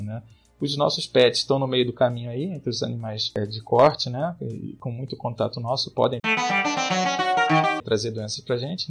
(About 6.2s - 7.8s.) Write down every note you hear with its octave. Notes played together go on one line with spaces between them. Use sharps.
A3
B3
G3
D4
C4
F#3
C#4
F#4
A#4
D#3
G4